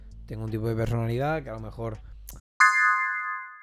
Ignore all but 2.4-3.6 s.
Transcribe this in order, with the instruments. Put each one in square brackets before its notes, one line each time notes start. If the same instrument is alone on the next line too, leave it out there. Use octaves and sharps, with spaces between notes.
[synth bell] C6 D#6 F#6 G#6 A6 C7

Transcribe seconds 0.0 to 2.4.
tengo un tipo de personalidad que a lo mejor